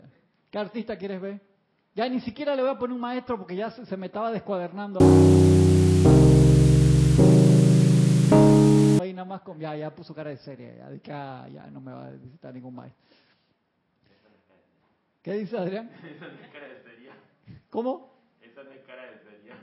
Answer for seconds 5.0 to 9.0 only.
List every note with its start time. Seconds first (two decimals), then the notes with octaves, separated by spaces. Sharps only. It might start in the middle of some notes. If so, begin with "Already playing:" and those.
Already playing: F#2 D#3 F#3 C#4 F#4
6.05 C2 C3 D#3
7.18 C3 D#3 F#3
8.31 C#3 G#3 D#4 G#4